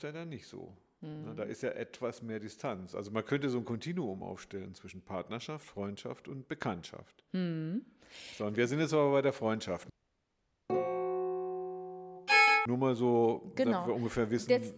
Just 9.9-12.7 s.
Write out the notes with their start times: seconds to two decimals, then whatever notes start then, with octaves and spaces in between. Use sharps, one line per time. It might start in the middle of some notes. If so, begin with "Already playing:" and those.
10.70 F3 F#4
12.28 A4 G#5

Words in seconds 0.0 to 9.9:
ja dann nicht so. Na, da ist ja etwas mehr Distanz. Also man könnte so ein Kontinuum aufstellen zwischen Partnerschaft, Freundschaft und Bekanntschaft. So, und wir sind jetzt aber bei der Freundschaft.